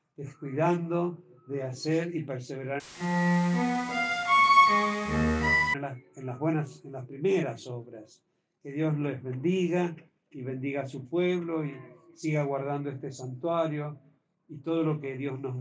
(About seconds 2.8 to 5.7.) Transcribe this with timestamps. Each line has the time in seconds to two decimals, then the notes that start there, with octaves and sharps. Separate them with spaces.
2.95 F3
3.54 B3
3.90 F5
4.27 C#6
4.68 G#3
5.08 D#2
5.42 B5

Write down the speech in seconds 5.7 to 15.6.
en las, en las buenas, en las primeras obras. Que Dios les bendiga y bendiga a su pueblo y siga guardando este santuario y todo lo que Dios nos